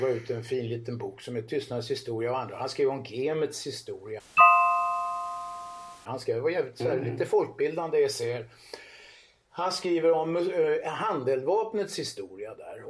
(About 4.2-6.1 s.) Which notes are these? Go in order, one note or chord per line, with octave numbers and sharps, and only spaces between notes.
F5 C6 D#6 E7